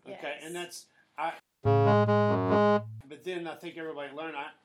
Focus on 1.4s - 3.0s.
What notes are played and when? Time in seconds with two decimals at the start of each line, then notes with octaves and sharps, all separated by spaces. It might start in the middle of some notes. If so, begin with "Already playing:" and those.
1.65 A2 C#3
1.86 G#3
2.08 G#3
2.28 F#2
2.49 G#3